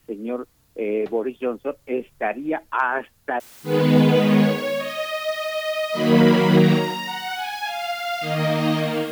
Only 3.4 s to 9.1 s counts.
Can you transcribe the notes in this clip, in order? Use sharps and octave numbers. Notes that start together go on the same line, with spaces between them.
D#3 G#3 B3 B4
C#5
D#5
D#3 F#3 A#3 B5
A#5
F#5
G#5
F5
D#3 A#3 D#5
D#5